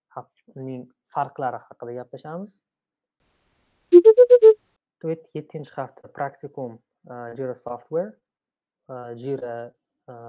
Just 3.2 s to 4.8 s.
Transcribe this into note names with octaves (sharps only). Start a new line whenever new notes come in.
F4
A4
B4
B4
A4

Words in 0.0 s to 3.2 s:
ning farqlari haqida gaplashamiz.